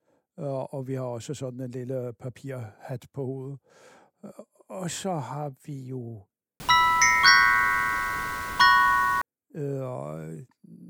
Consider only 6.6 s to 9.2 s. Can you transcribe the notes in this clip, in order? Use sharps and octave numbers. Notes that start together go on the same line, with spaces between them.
B5 E6 B6
A#6 C7 C#7
C#6 F#6 G6 A#6 B6
B5 C#6 F#6 A#6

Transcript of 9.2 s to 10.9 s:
øh,